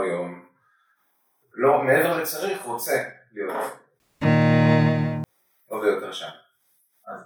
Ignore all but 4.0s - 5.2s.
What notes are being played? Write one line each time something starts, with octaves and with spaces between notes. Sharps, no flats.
A#2 D#3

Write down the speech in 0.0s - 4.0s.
היום, לא, מעבר לצריך, רוצה להיות